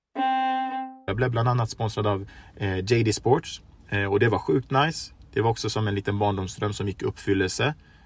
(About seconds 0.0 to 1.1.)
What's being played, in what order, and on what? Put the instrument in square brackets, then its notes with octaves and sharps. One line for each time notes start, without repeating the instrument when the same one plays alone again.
[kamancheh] C4